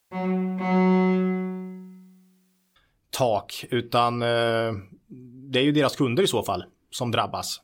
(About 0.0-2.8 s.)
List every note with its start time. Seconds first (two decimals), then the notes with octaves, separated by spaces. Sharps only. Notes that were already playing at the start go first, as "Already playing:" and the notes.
0.12 F#3
0.59 F#3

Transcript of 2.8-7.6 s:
tak utan eh, det är ju deras kunder i så fall som drabbas.